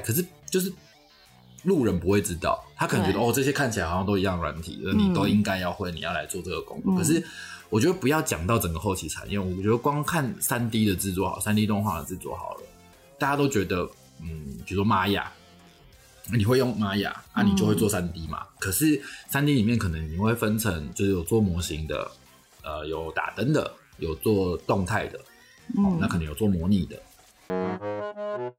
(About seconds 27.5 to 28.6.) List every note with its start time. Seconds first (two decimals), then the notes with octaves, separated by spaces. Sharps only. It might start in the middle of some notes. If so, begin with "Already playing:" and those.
Already playing: F#2
27.60 G#2
27.78 G#2
27.97 G#3
28.15 G#3
28.33 B2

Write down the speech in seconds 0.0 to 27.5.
可是就是路人不会知道，他可能觉得哦，这些看起来好像都一样软体，嗯你都应该要会，你要来做这个工作。嗯可是 我觉得不要讲到整个后期产业，我觉得光看三 D 的制作好，三 D 动画的制作好了，大家都觉得嗯，比如说玛雅。你会用玛雅啊，你就会做三 D 嘛。可是三 D 里面可能你会分成，就是有做模型的，呃，有打灯的，有做动态的，哦，那嗯可能有做模拟的，